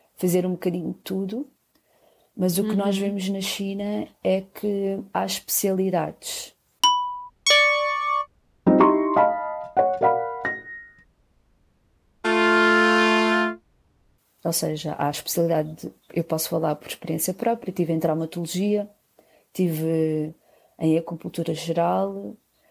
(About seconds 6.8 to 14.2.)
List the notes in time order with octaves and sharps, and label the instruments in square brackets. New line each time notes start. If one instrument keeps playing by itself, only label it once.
[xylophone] B5
[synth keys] D5 C#6
[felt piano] G3 C4 D#4 F4
D#4 E4 G4 A#5 C6 C#6
D#5 F5 A5 B5
C#5 F#5
A#4 D5 F5 F#5 B5
A#6
[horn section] A3 F4